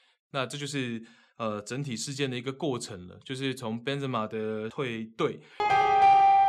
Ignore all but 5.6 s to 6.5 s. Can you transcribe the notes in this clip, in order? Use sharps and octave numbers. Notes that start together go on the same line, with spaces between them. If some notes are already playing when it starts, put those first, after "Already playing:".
Already playing: G#4 G#5
G4 G5
G4 G5